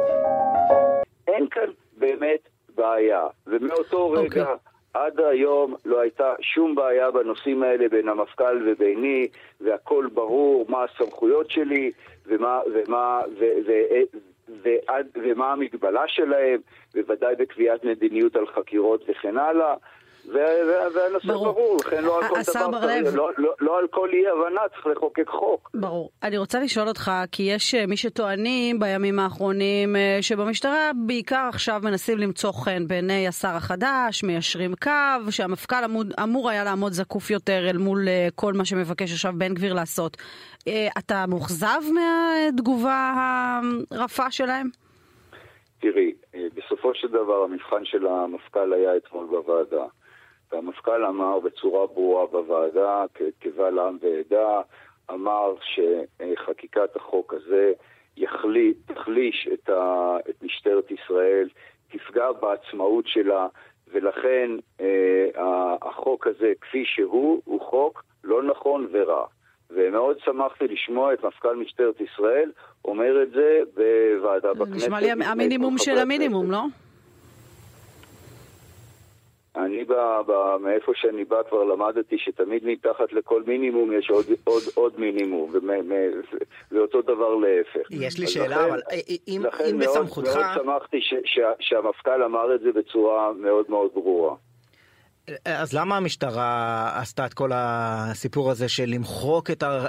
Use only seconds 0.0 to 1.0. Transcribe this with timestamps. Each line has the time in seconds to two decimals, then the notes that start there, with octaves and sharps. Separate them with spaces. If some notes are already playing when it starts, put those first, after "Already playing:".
Already playing: C#5
0.09 D#5
0.24 G5
0.39 G5
0.54 F5
0.70 C#5